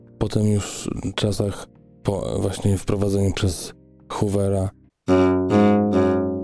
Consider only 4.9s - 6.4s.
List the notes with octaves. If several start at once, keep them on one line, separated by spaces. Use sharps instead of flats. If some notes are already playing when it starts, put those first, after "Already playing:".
F#2
G#2
F#2